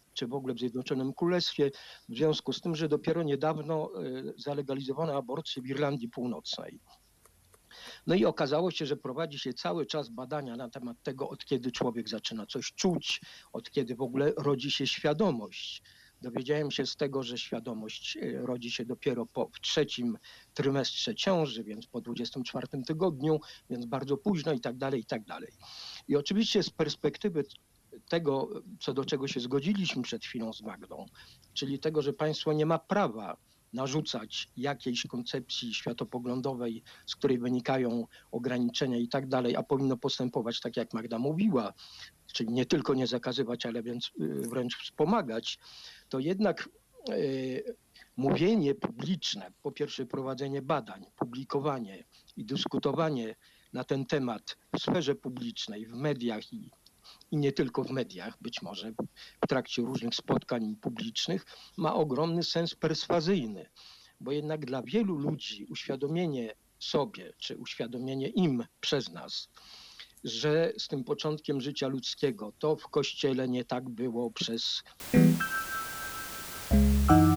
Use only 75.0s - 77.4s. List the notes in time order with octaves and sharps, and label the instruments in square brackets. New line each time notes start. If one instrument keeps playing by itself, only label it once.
[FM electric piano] E3 G3 G#3 B3
E6 G6
C#2 G#3
F#2 E3 D#4 F#5 D6 E6